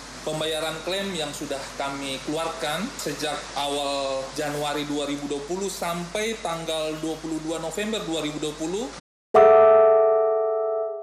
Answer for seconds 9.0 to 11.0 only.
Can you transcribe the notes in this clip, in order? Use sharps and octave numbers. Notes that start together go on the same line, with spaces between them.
G#4 A4 E5 F#5 D6 E6